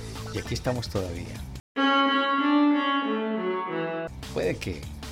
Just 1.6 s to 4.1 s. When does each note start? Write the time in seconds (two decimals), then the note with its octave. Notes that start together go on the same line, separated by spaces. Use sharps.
1.76 C#4
2.09 C#4
2.41 D4
2.73 C#4
3.05 A3
3.37 F#3
3.69 E3